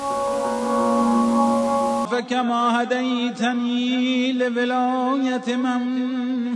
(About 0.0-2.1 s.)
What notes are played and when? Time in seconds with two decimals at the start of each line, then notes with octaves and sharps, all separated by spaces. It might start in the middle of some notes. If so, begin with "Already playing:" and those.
Already playing: C#4
0.10 B2
0.27 A#3
0.32 C#4
0.44 B2
0.62 A#3 C#4
0.78 A#2
0.96 G#3 C#4
1.12 A#2
1.29 G#3 C#4
1.45 A#2
1.63 G#3 C#4
1.80 A#2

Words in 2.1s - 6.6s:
فكما هديتني لولاية من